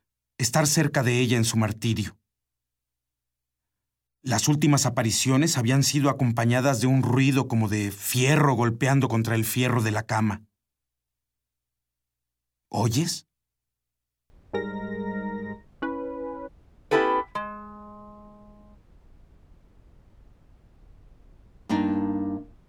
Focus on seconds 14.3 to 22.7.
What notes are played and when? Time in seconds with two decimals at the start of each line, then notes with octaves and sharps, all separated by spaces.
14.53 G#2 G3 G#3 A#4 A#6
15.82 C#4 E4 B4
16.91 B3 C#4 E4 G4 A4 B4
17.35 G#3
21.69 G2 A#3 D4 D#4